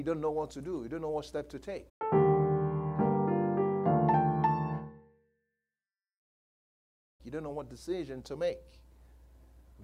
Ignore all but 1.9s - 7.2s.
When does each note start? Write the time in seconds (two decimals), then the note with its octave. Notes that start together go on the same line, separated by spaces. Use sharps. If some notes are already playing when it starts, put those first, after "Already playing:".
2.01 A4
2.12 D#2 D3 G3 G4
2.99 G2 D3 G3 A#3 G4
3.28 F4
3.57 G4
3.86 D#2 D3 F3 A3 F5
4.09 A5
4.14 G5
4.44 A5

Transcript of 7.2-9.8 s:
you don't know what decision to make. I